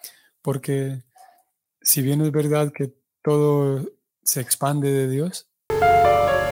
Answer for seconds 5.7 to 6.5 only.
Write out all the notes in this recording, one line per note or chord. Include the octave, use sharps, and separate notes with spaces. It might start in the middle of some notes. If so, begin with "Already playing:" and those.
Already playing: F#2 C#3 G#4 A4
F5
D5
C#5